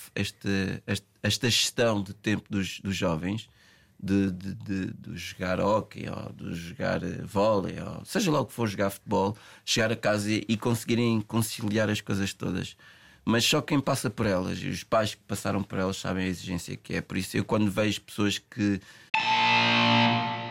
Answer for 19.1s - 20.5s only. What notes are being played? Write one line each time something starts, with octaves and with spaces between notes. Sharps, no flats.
A#2 A5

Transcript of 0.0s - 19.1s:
este, esta gestão de tempo dos, dos jovens, de, de, de, de, jogar hockey, ou de jogar eh, vôlei, ou seja lá o que for jogar futebol, chegar a casa e, e conseguirem conciliar as coisas todas. Mas só quem passa por elas e os pais que passaram por elas sabem a exigência que é. Por isso, eu quando vejo pessoas que,